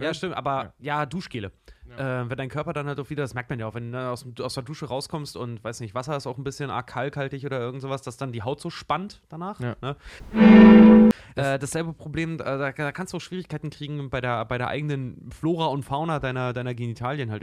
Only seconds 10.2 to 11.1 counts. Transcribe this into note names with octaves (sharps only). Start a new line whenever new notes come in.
E3 G3 A3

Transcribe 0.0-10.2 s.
Ne? Ja, stimmt, aber ja, Duschgele. Äh, wenn dein Körper dann halt auch wieder, das merkt man ja auch, wenn du dann aus, aus der Dusche rauskommst und, weiß nicht, Wasser ist auch ein bisschen arg kalkhaltig oder irgend sowas, dass dann die Haut so spannt danach. Ja. Ne?